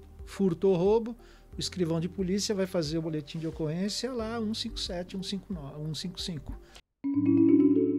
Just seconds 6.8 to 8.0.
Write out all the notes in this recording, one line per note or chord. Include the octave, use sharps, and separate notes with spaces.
C#4
A2 F#3 D4
C#4 E4
C#4 E4
D4 F#4
D4 F#4
F#4 A4